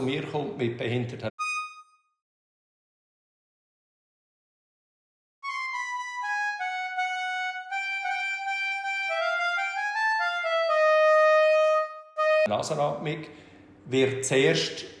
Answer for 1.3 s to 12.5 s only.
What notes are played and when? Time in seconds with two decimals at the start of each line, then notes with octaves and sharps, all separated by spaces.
1.40 D#6
5.44 C#6
5.49 C6
5.73 B5
5.98 B5
6.23 G#5
6.60 F#5
6.97 F#5
7.71 G5
8.04 F#5
8.08 G5
8.46 G5
8.83 G5
9.10 E5
9.20 F5
9.39 F5
9.58 G5
9.76 G#5
9.95 A5
10.20 F5
10.44 E5
10.69 D#5
12.18 D#5